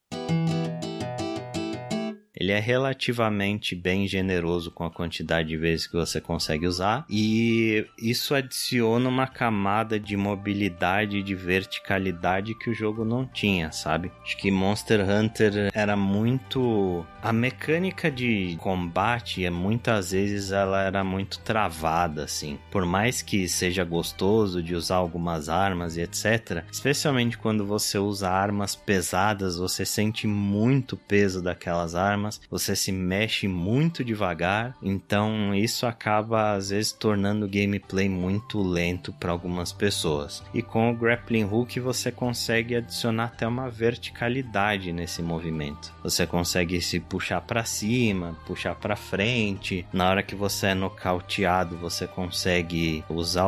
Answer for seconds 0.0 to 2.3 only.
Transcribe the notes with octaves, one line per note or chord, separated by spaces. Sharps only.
B3 E4 G4
E3
B3 E4 G4
B2
A3 E4 G4
B2
A3 E4 G4
B2
A3 E4 G4
B2
A3 E4 G4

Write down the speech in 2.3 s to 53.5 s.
Ele é relativamente bem generoso com a quantidade de vezes que você consegue usar e isso adiciona uma camada de mobilidade de verticalidade que o jogo não tinha, sabe? Acho que Monster Hunter era muito a mecânica de combate, muitas vezes ela era muito travada assim. Por mais que seja gostoso de usar algumas armas e etc, especialmente quando você usa armas pesadas, você sente muito peso daquelas armas, você se mexe muito devagar, então isso acaba às vezes tornando o gameplay muito lento para algumas pessoas. E com o grappling hook você consegue adicionar até uma verticalidade nesse movimento. Você consegue se puxar para cima, puxar para frente. Na hora que você é nocauteado, você consegue usar